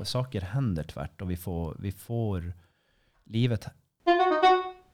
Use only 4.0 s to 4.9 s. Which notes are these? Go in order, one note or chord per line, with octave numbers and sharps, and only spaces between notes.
F4
F#4
D#4
F#4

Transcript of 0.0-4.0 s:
Saker händer tvärt och vi får, vi får livet,